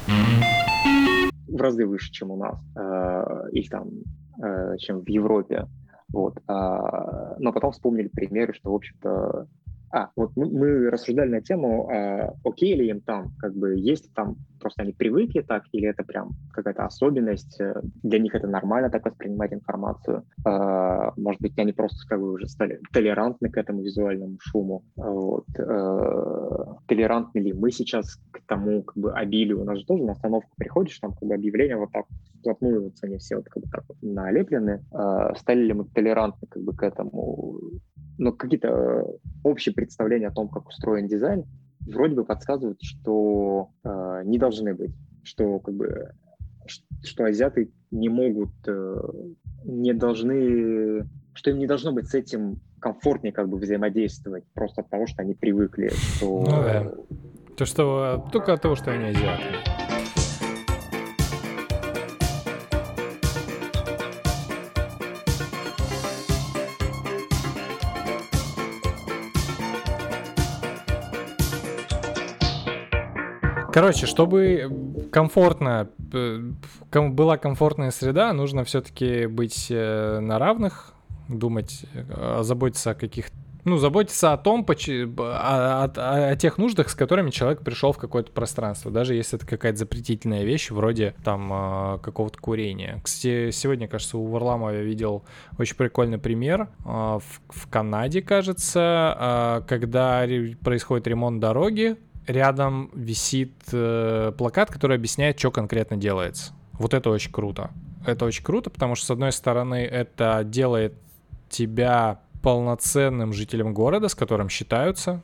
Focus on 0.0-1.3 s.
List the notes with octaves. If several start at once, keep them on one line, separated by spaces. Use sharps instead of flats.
G#2
A#2
F5
A5
C#4
F#4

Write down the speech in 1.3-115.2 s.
в разы выше, чем у нас, э, или там, э, чем в Европе. Вот. А, но потом вспомнили примеры, что, в общем-то, а, вот мы, мы рассуждали на тему, а, окей ли им там, как бы есть там, просто они привыкли так, или это прям какая-то особенность, э, для них это нормально так воспринимать информацию. А, может быть, они просто как бы уже стали толерантны к этому визуальному шуму. Вот. А, толерантны ли мы сейчас к тому как бы обилию? У нас же тоже на остановку приходишь, там как бы объявления вот так вплотную, вот они все вот как бы так налеплены. Стали ли мы толерантны как бы к этому но какие-то общие представления о том, как устроен дизайн, вроде бы подсказывают, что э, не должны быть, что как бы что азиаты не могут, э, не должны, что им не должно быть с этим комфортнее как бы взаимодействовать просто от того, что они привыкли, что... Ну, да. То, что только от того, что они азиаты. Короче, чтобы комфортно была комфортная среда, нужно все-таки быть э, на равных, думать, э, заботиться о каких-то ну, заботиться о том, о, о, о, тех нуждах, с которыми человек пришел в какое-то пространство, даже если это какая-то запретительная вещь, вроде там э, какого-то курения. Кстати, сегодня, кажется, у Варламова я видел очень прикольный пример в, в Канаде, кажется, когда происходит ремонт дороги, рядом висит э, плакат, который объясняет, что конкретно делается. Вот это очень круто. Это очень круто, потому что, с одной стороны, это делает тебя полноценным жителем города, с которым считаются.